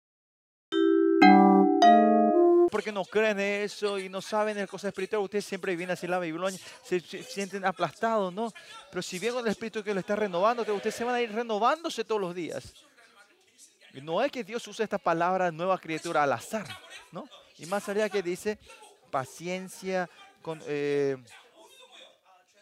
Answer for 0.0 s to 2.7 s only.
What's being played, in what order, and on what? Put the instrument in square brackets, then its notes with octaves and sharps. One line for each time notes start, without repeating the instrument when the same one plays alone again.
[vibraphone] E4 G4
[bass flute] G3 [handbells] D4 F#5
[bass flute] A3 [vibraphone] D#4 G#4 D#5 [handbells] F5
[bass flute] F4